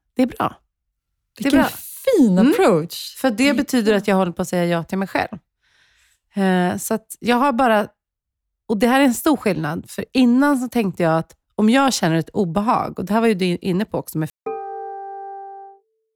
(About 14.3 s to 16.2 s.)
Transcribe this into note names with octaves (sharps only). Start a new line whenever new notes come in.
G4 A4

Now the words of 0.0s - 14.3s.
Det är bra. Det är Vilken bra. fin Mm. approach. För det betyder att jag håller på att säga ja till mig själv. Eh, så jag har bara, och det här är en stor skillnad, för innan så tänkte jag att om jag känner ett obehag, och det här var ju du inne på också med